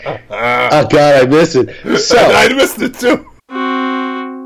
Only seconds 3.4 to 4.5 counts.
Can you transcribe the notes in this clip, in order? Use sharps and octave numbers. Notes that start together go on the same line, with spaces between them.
C4 F#4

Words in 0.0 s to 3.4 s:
oh God, I miss it. So, I missed it too.